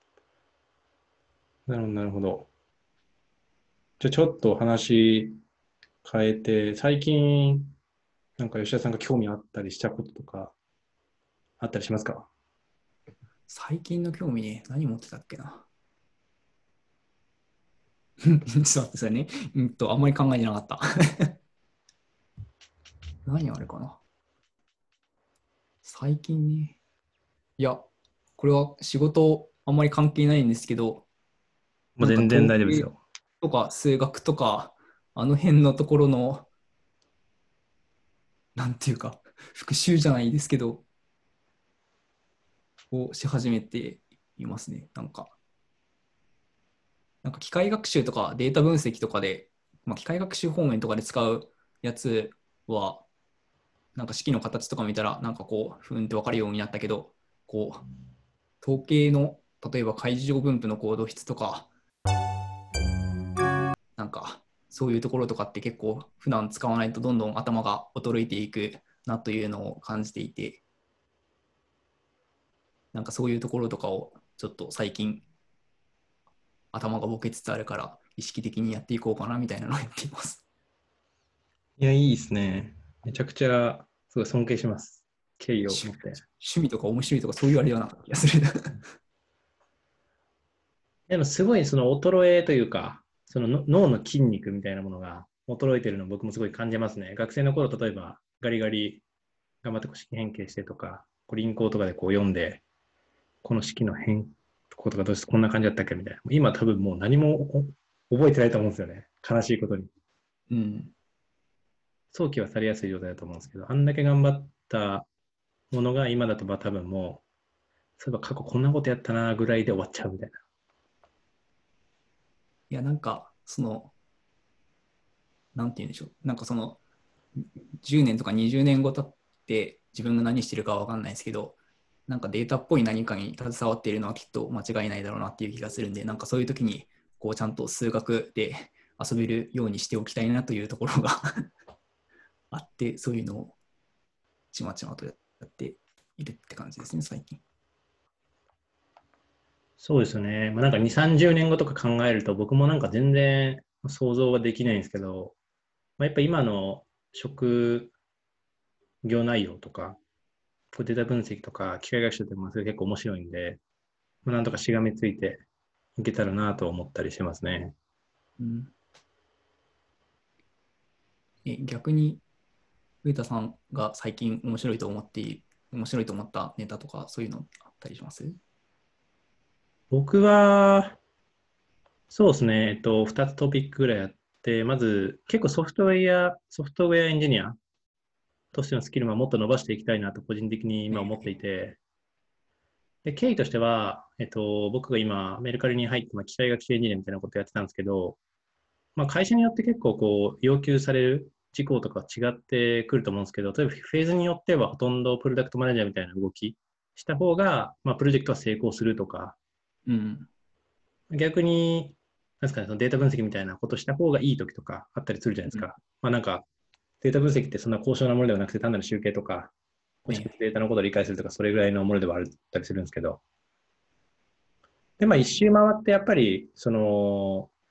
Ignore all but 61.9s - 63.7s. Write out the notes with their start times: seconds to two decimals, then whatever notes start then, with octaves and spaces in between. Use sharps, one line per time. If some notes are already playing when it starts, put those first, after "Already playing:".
62.05 G2 F#5 A5
62.74 C#2 F#2 G6 D7
63.37 C#3 F#4 D6 G#6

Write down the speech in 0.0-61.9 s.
なるほど、なるほど。じゃあちょっと話変えて、最近、なんか吉田さんが興味あったりしたこととか、あったりしますか？最近の興味ね、何持ってたっけな？ちょっと待ってくださいね。うんと、あんまり考えてなかった。何あれかな。最近ね。いや、これは仕事あんまり関係ないんですけど、もう全然大丈夫ですよ。とか数学とか、あの辺のところの、なんていうか、復習じゃないですけど、をし始めていますね。なんか、なんか機械学習とかデータ分析とかで、まあ、機械学習方面とかで使うやつは、なんか式の形とか見たら、なんかこう、ふんって分かるようになったけど、こう、統計の、例えば会場分布の行動質とか、